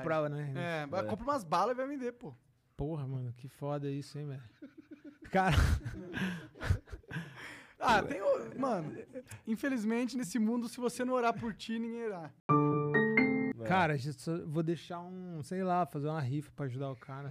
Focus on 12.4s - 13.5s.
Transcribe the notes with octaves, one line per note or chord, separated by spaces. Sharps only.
D3 D6
D3
A3 A#6
C4 C7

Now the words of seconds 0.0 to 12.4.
comprar, né? É, vai- compra umas balas e vai vender, pô. Porra, mano, que foda isso, hein, velho? Cara, Ah, tem. o- Mano, infelizmente nesse mundo, se você não orar por ti, ninguém irá.